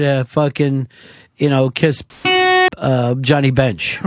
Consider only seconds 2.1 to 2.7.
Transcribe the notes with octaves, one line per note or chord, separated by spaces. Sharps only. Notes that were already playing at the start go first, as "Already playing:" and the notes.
F#4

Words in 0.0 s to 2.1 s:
to fucking, you know, kiss